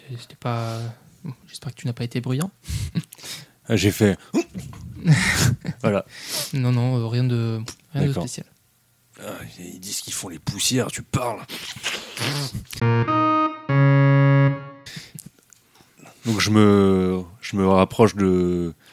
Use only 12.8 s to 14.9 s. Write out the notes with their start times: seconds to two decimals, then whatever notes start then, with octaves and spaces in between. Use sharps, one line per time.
12.82 A#2
13.08 D#4
13.69 C#3